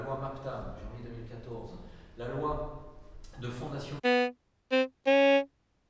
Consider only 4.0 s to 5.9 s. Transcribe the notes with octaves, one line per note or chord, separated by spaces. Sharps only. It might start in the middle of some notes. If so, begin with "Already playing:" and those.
B3
C4
C#4